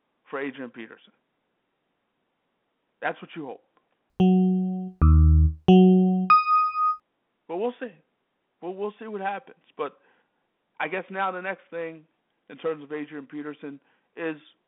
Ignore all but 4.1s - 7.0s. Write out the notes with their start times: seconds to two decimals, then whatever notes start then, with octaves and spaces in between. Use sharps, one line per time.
4.20 F#3
5.02 D#2
5.68 F#3
6.30 D#6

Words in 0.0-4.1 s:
for Adrian Peterson. That's what you hope.